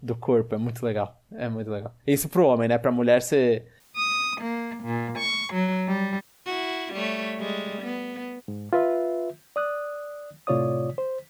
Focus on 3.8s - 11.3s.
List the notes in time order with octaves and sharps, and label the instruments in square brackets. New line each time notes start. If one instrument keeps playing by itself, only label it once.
[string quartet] D#6
A#3
A#2
C#6
F#3
G3
[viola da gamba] E4 F#4
G3 A3 C#5
G3 G#3
B3
[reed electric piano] G#2
F4 B4 E5
D5 D#6 F#6
A2 C3 F4 C#5 D5 D#6
C5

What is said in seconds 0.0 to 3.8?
do corpo, é muito legal. É muito legal. Isso pro homem, né? Pra mulher você,